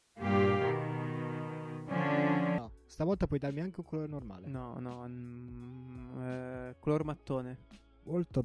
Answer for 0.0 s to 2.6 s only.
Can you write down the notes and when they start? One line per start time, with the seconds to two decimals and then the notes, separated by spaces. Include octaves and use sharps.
0.18 G2 A#2 G4 F5
0.63 B2 D#3
1.89 D3 F3 C#4 D4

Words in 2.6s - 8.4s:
no. Stavolta puoi darmi anche un colore normale. No, no, mm, eh, color mattone. Molto